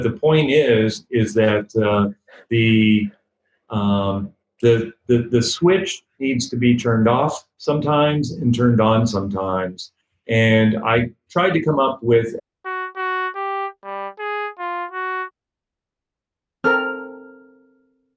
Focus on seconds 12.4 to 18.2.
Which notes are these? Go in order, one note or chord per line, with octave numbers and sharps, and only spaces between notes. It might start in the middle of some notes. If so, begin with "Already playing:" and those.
F#4
F#4
G4
G3
G#4
F4
F#4
C4 A4 A#4 F6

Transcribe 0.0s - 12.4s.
the point is, is that uh, the, um, the the the switch needs to be turned off sometimes and turned on sometimes. And I tried to come up with